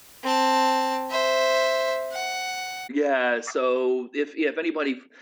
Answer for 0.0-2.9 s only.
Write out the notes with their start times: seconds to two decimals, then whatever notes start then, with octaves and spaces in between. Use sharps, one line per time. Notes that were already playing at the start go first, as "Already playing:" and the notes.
0.23 C4 A5
1.10 C5 E5
2.12 F#5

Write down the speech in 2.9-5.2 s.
Yeah. So if if anybody,